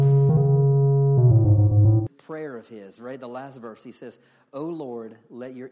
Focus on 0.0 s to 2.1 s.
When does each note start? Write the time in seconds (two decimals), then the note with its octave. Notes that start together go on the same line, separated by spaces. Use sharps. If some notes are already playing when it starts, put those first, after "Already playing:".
Already playing: C#3
0.29 D#3
0.37 C#3
1.18 B2
1.31 A2
1.44 G#2
1.58 G#2
1.71 G#2
1.85 A2